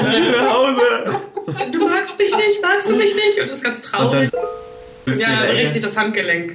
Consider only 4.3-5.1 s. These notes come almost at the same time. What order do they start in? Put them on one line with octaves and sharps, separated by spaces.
B4 F5 A5 A4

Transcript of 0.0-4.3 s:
äh, nach Hause. Du magst mich nicht, magst du mich nicht? Und ist ganz traurig.